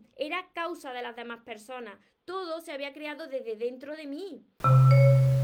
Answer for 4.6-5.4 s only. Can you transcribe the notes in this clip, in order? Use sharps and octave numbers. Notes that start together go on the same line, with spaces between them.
C3
C#5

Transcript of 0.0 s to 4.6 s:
era causa de las demás personas. Todo se había creado desde dentro de mí.